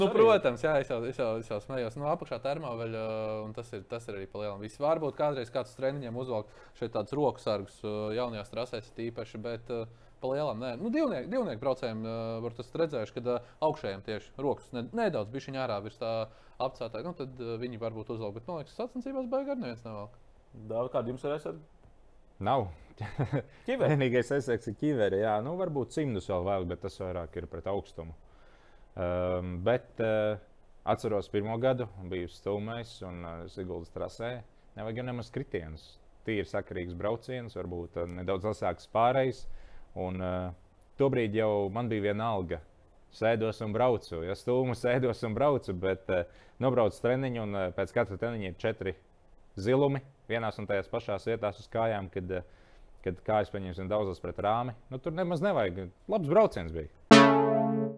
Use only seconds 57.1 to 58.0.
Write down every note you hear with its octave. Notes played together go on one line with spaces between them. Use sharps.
C#3 A3